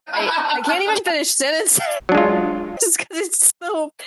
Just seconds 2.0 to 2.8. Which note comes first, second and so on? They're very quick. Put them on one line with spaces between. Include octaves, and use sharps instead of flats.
F#3 D4 G#3 F4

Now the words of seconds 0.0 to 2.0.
I, I can't even finish sentences